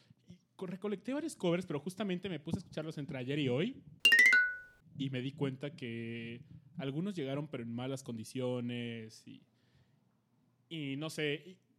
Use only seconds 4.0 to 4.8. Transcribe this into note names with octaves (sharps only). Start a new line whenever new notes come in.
F7
A#6
B6
C7
F#6